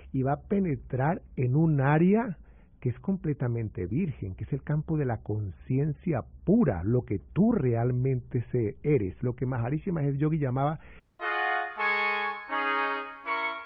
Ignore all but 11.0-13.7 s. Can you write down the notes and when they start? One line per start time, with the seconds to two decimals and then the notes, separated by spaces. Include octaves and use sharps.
11.21 F4 F#4 G#4 D#5 F5 F#5
11.78 G#3 A4 G#5 C#6
12.49 C#4 D#4 G#4
13.26 C#4 E4 A#4 C#6